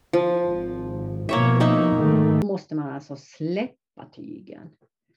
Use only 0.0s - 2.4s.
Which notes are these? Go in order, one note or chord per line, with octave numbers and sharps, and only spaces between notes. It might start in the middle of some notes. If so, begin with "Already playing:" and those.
F3
G#1
B2 F3 A#3 C#5 E5
A#3 D#4 E5
G#2 D#3 A3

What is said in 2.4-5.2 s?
måste man alltså släppa tygen,